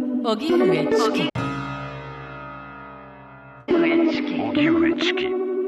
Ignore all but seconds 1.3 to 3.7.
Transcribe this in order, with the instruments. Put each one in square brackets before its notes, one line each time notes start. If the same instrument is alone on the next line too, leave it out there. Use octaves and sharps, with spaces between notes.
[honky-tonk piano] C2 C#3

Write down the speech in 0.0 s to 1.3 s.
荻上